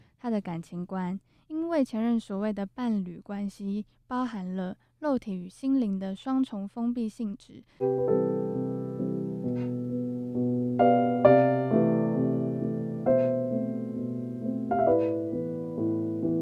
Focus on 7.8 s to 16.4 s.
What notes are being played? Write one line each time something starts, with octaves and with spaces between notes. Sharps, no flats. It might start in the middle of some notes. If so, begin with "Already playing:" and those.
Already playing: C3 G4 B4
B4
E3 G3 C4 A4
C3
E3 G3 C4
B2
B3
B2
B3 D5 F5
C3 D5 F5
E3 A3
C3
E3 A3
B2 C5 E5
A3 C4
B2
A3 C4
F5
E5
A2 B4 D5
E3 B3
A2
E3 B3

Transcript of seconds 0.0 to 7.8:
他的感情观。因为前任所谓的伴侣关系包含了肉体与心灵的双重封闭性质，